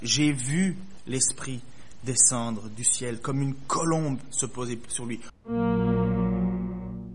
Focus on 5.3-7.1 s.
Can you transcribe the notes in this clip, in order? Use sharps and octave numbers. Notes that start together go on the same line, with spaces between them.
A#1 A#2 F#3 A#3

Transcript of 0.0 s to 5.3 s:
J'ai vu l'Esprit descendre du ciel comme une colombe se poser sur lui.